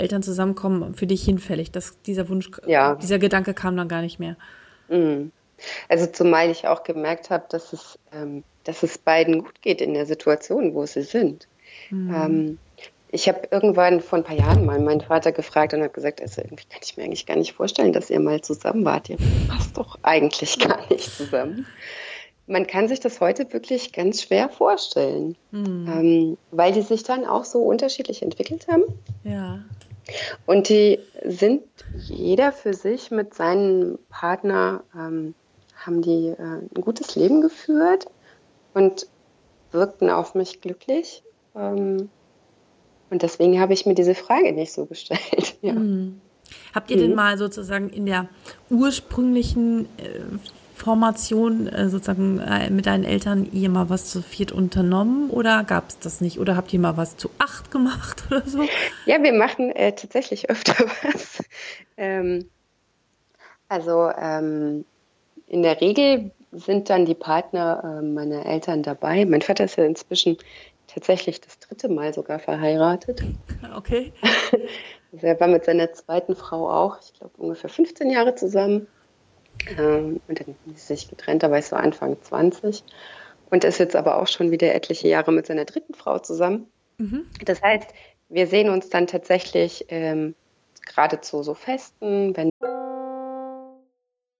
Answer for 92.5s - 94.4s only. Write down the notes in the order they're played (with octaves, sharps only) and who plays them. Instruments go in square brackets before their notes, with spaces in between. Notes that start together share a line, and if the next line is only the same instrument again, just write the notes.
[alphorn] C4 [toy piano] B4 F#5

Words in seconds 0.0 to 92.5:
Eltern zusammenkommen, für dich hinfällig. Dass dieser Wunsch, ja. dieser Gedanke kam dann gar nicht mehr. Mhm. Also zumal ich auch gemerkt habe, dass es, ähm, dass es beiden gut geht in der Situation, wo sie sind. Mhm. Ähm, ich habe irgendwann vor ein paar Jahren mal meinen Vater gefragt und habe gesagt, also irgendwie kann ich mir eigentlich gar nicht vorstellen, dass ihr mal zusammen wart. Ihr passt doch eigentlich gar nicht zusammen. Man kann sich das heute wirklich ganz schwer vorstellen, mhm. ähm, weil die sich dann auch so unterschiedlich entwickelt haben. Ja. Und die sind jeder für sich mit seinem Partner, ähm, haben die äh, ein gutes Leben geführt und wirkten auf mich glücklich. Ähm, und deswegen habe ich mir diese Frage nicht so gestellt. Ja. Mhm. Habt ihr mhm. denn mal sozusagen in der ursprünglichen äh, Formation äh, sozusagen äh, mit deinen Eltern ihr mal was zu viert unternommen oder gab es das nicht? Oder habt ihr mal was zu acht gemacht oder so? Ja, wir machen äh, tatsächlich öfter was. Ähm, also ähm, in der Regel sind dann die Partner äh, meiner Eltern dabei. Mein Vater ist ja inzwischen tatsächlich das dritte Mal sogar verheiratet. Okay. Also er war mit seiner zweiten Frau auch, ich glaube, ungefähr 15 Jahre zusammen. Ähm, und dann sie sich getrennt, da war ich so Anfang 20. Und ist jetzt aber auch schon wieder etliche Jahre mit seiner dritten Frau zusammen. Mhm. Das heißt, wir sehen uns dann tatsächlich ähm, gerade zu so Festen, wenn